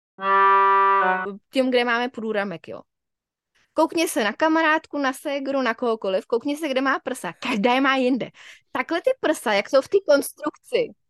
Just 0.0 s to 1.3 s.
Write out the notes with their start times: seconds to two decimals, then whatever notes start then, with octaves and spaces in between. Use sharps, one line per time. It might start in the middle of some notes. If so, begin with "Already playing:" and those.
0.21 G3
1.01 F#3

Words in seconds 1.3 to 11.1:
tím, kde máme průramek, jo. Koukni se na kamarádku, na ségru, na kohokoliv, koukni se, kde má prsa. Každá je má jinde. Takhle ty prsa, jak jsou v té konstrukci,